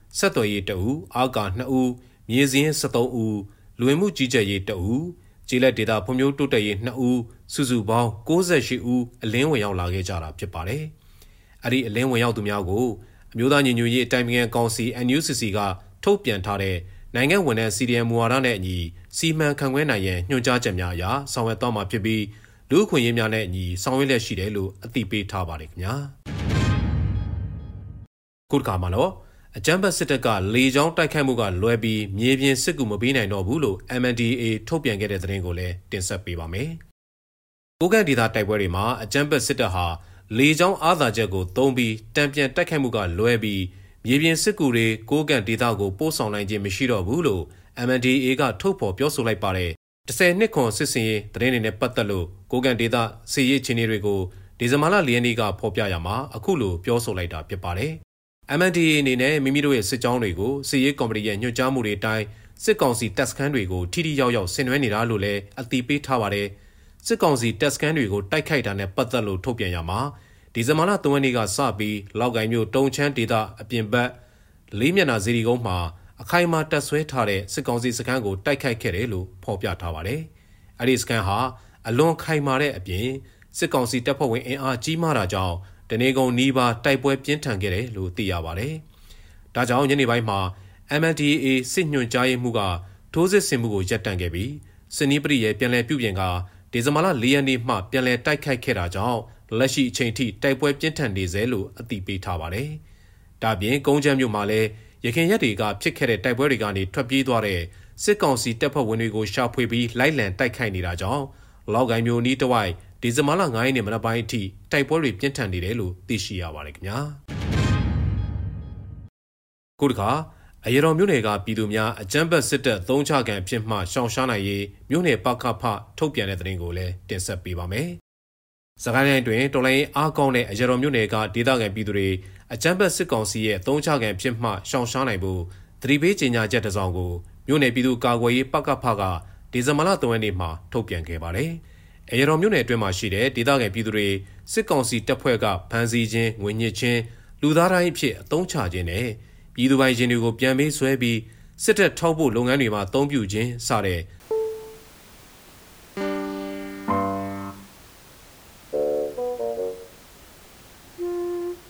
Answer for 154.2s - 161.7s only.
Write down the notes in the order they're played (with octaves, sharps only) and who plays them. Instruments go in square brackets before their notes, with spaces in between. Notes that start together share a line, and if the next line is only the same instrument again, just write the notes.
[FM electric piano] A4
[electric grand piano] G3 D4
[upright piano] G2 C6
[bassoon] D2
B3
A#2
F#2
[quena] F4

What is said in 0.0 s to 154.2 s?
ဆက်သွယ်ရေး2ဦးအာကာ2ဦး မြေစင်း73ဦး လူဝင်မှုကြီးကြပ်ရေး2ဦး ကျေးလက်ဒေတာဖွံ့ဖြိုးတိုးတက်ရေး2ဦး စုစုပေါင်း68ဦးအလင်းဝင်ရောက်လာခဲ့ကြတာဖြစ်ပါတယ်။ အဲ့ဒီအလင်းဝင်ရောက်သူများကို အမျိုးသားညီညွတ်ရေးအတိုင်းအမြံကောင်စီ NUCC က ထုတ်ပြန်ထားတဲ့ နိုင်ငံဝန်ထမ်း CDM မူဝါဒနဲ့အညီ စီမံခန့်ခွဲနိုင်ရန်ညွှန်ကြားချက်များအရဆောင်ရွက်သွားမှာဖြစ်ပြီးလူ့အခွင့်အရေးများနဲ့အညီဆောင်ရွက်လက်ရှိတယ်လို့အသိပေးထားပါတယ်ခင်ဗျာခုတစ်ခါမှာတော့ အကြမ်းဖက်စစ်တပ်ကလေကြောင်းတိုက်ခိုက်မှုကလွဲပြီးမြေပြင်စစ်ကူမပေးနိုင်တော့ဘူးလို့ MNDAA ထုတ်ပြန်ခဲ့တဲ့သတင်းကိုလည်းတင်ဆက်ပေးပါမယ်။ ကိုကန့်ဒေသတိုက်ပွဲတွေမှာအကြမ်းဖက်စစ်တပ်ဟာလေကြောင်းအားသာချက်ကိုသုံးပြီးတံပြန်တိုက်ခိုက်မှုကလွဲပြီးမြေပြင်စစ်ကူတွေကိုကန့်ဒေသကိုပို့ဆောင်နိုင်ခြင်းမရှိတော့ဘူးလို့ MNDAA ကထုတ်ဖော်ပြောဆိုလိုက်ပါတယ်။ 10နှစ်ခွန်စစ်စင်ရေးသတင်းတွေနဲ့ပတ်သက်လို့ ကိုကန့်ဒေသ စစ်ရေးချင်းတွေကိုဒီဇင်ဘာလ၄ရက်နေ့ကဖော်ပြရမှာအခုလိုပြောဆိုလိုက်တာဖြစ်ပါတယ်။ MNDAA အနေနဲ့မိမိတို့ရဲ့စစ်ကြောင်းတွေကိုစစ်ရေးကော်မတီရဲ့ညွှန်ကြားမှုတွေအတိုင်း စစ်ကောင်စီတပ်စခန်းတွေကိုထိထိရောက်ရောက်ဆင်နွှဲနေတာလို့လည်းအသိပေးထားပါတယ်။စစ်ကောင်စီတပ်စခန်းတွေကိုတိုက်ခိုက်တာနဲ့ပတ်သက်လို့ထုတ်ပြန်ရမှာ ဒီဇင်ဘာလ3ရက်နေ့ကစပြီးလောက်ကိုင်မြို့တုံချမ်းဒေသအပြင်ဘက် လေးမျက်နှာဇီရီကုန်းမှာအခိုင်အမာတပ်ဆွဲထားတဲ့စစ်ကောင်စီစခန်းကိုတိုက်ခိုက်ခဲ့တယ်လို့ဖော်ပြထားပါတယ်။အဲဒီစခန်းဟာအလွန်ခိုင်မာတဲ့အပြင်စစ်ကောင်စီတပ်ဖွဲ့ဝင်အင်အားကြီးမားတာကြောင့်တနေကုန်နီးပါးတိုက်ပွဲပြင်းထန်ခဲ့တယ်လို့သိရပါတယ်။ဒါကြောင့်ညနေပိုင်းမှာ MNDAA စစ်ညွှန်ကြားရေးမှူးက ထိုးစစ်ဆင်မှုကိုရပ်တန့်ခဲ့ပြီးစနီးပရိရဲ့ပြန်လည်ပြုပြင်ကဒီဇင်ဘာလ၄ရက်နေ့မှပြန်လည်တိုက်ခိုက်ခဲ့တာကြောင့်လက်ရှိအချိန်ထိတိုက်ပွဲပြင်းထန်နေစေလို့အသိပေးထားပါတယ်။ဒါပြင်ကုန်းချမ်းမြို့မှာလည်းရခိုင်ရက်တွေကဖြစ်ခဲ့တဲ့တိုက်ပွဲတွေကနေထွက်ပြေးသွားတဲ့စစ်ကောင်စီတပ်ဖွဲ့ဝင်တွေကိုရှာဖွေပြီးလိုက်လံတိုက်ခိုက်နေတာကြောင့်လောက်ကိုင်မျိုးနီးတဝိုက် ဒီဇင်ဘာလ9ရက်နေ့မနက်ပိုင်းအထိတိုက်ပွဲတွေပြင်းထန်နေတယ်လို့သိရှိရပါတယ်ခင်ဗျာ ခုတခါအရတော်မြို့နယ်ကပြည်သူများအကြမ်းဖက်စစ်တပ်သုံးချခံအဖြစ်မှရှောင်ရှားနိုင်ရေးမြို့နယ်ပကဖထုတ်ပြန်တဲ့သတင်းကိုလည်းတင်ဆက်ပေးပါမယ်။စကိုင်းတိုင်းတွင်တော်လိုင်းအားကောင်းတဲ့အရတော်မြို့နယ်ကဒေသခံပြည်သူတွေအကြမ်းဖက်စစ်ကောင်စီရဲ့သုံးချခံဖြစ်မှရှောင်ရှားနိုင်ဖို့သတိပေးကြေညာချက်တစ်စောင်ကိုမြို့နယ်ပြည်သူကာကွယ်ရေးပကဖက ဒီဇင်ဘာလ3ရက်နေ့မှာထုတ်ပြန်ခဲ့ပါတယ်။ အရတော်မြို့နယ်အတွင်းမှာရှိတဲ့ဒေသခံပြည်သူတွေစစ်ကောင်စီတပ်ဖွဲ့ကဖမ်းဆီးခြင်းငွေညှစ်ခြင်းလူသားတိုင်းအဖြစ်အသုံးချခြင်းနဲ့ပြည်သူပိုင်ရှင်တွေကိုပြန်ပေးဆွဲပြီးစစ်တပ်ထောက်ဖို့လုပ်ငန်းတွေမှာအသုံးပြုခြင်းစတဲ့